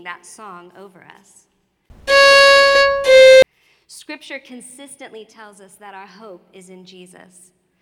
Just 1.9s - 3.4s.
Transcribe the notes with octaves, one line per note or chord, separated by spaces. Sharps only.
C#5
C5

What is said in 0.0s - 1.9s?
that song over us.